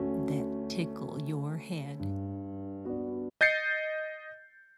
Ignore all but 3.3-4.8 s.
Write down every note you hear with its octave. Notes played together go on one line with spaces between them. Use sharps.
D#5 G6 A6 C7 C#7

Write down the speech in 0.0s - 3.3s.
that tickle your head.